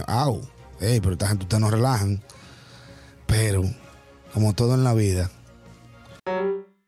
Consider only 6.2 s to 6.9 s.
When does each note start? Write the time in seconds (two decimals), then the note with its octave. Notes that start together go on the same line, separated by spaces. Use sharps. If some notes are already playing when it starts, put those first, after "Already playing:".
6.26 F#3
6.37 G3